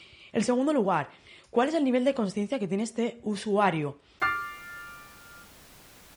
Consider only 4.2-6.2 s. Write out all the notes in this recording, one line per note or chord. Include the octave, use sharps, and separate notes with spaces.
D6 F6 A6 C7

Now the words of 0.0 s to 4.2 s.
El segundo lugar, ¿cuál es el nivel de conciencia que tiene este usuario